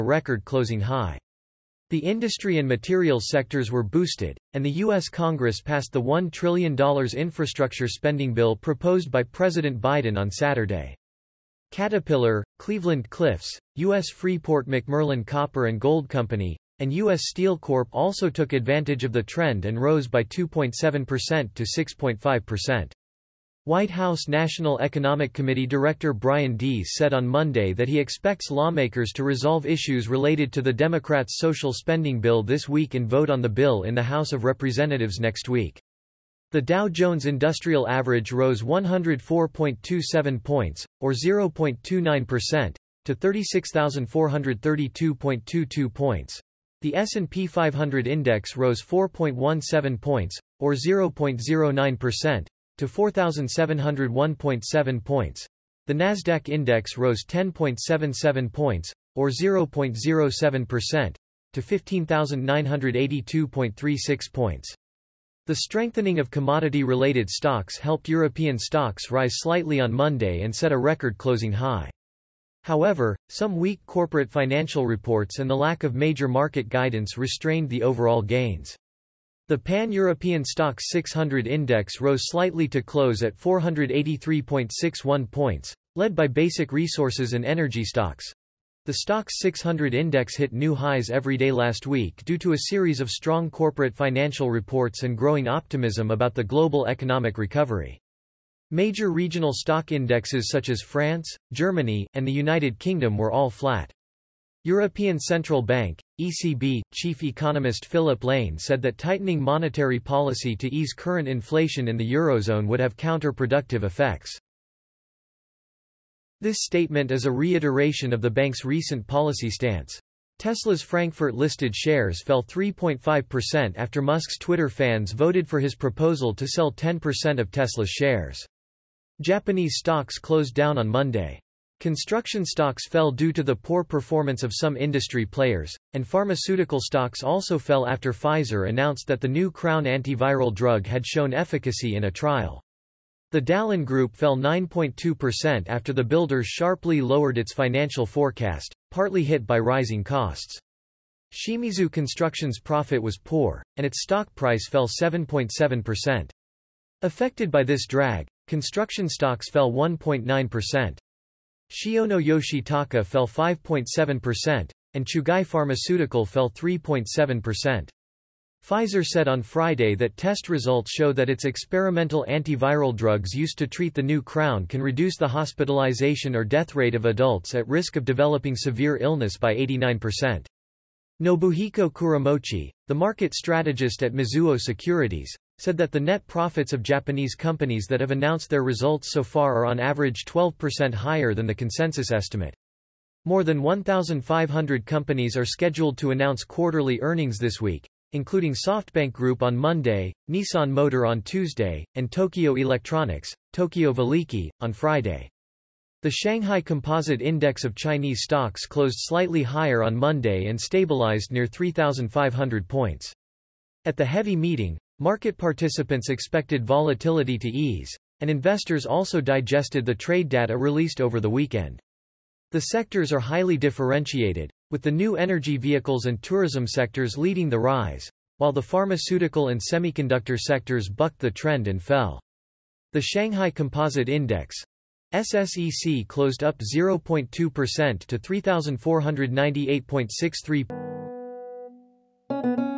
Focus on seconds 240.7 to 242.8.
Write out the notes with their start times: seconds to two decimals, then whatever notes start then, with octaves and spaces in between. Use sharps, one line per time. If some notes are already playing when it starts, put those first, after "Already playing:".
Already playing: G2 D#3 B3
242.30 C#4
242.43 B3
242.58 C#4